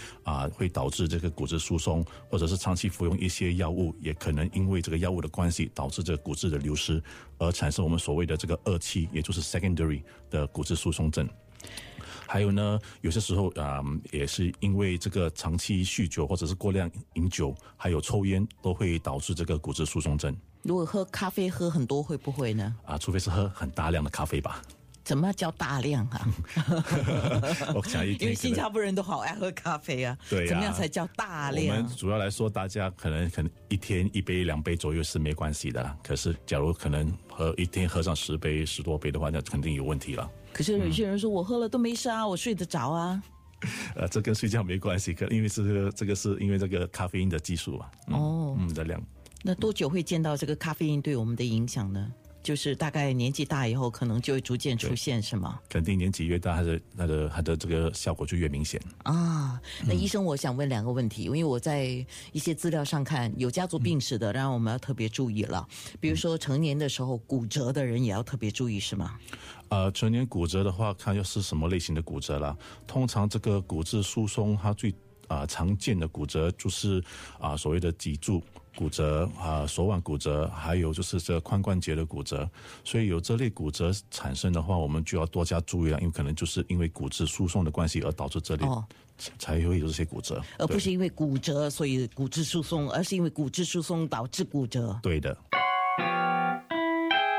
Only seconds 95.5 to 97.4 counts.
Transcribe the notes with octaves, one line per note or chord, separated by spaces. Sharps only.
C#5 F#5 C6
F3 B3 F4 G4 C#5
E4
G#4 E5 G5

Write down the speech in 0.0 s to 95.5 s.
啊，会导致这个骨质疏松，或者是长期服用一些药物，也可能因为这个药物的关系，导致这个骨质的流失，而产生我们所谓的这个二期，也就是 secondary 的骨质疏松症。还有呢，有些时候啊，也是因为这个长期酗酒或者是过量饮酒，还有抽烟，都会导致这个骨质疏松症。如果喝咖啡喝很多，会不会呢？啊，除非是喝很大量的咖啡吧。怎么叫大量啊？我想一 因为新加坡人都好爱喝咖啡啊。对怎么样才叫大量？我们主要来说，大家可能可能一天一杯两杯左右是没关系的。可是，假如可能喝一天喝上十杯十多杯的话，那肯定有问题了。可是有些人说我喝了都没事啊，我睡得着啊。呃，这跟睡觉没关系，可因为这个这个是因为这个咖啡因的技术嘛。哦，嗯的量。那多久会见到这个咖啡因对我们的影响呢？就是大概年纪大以后，可能就会逐渐出现，是吗？肯定年纪越大，它的、它的、它的这个效果就越明显啊。那医生，我想问两个问题，因为我在一些资料上看，有家族病史的，然后我们要特别注意了。比如说成年的时候骨折的人，也要特别注意，是吗？呃，成年骨折的话，看又是什么类型的骨折了。通常这个骨质疏松，它最啊常见的骨折就是啊所谓的脊柱。骨折啊，手腕骨折，还有就是这髋关节的骨折，所以有这类骨折产生的话，我们就要多加注意了，因为可能就是因为骨质疏松的关系而导致这类。才会有这些骨折，而不是因为骨折所以骨质疏松，而是因为骨质疏松导致骨折。对的。